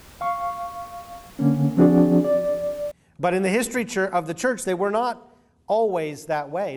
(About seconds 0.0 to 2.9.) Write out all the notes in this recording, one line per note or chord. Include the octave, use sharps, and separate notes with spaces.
F5 C#6
D3 A#3 C#4
F3 C4 D4 F#4 G#4 D5
D5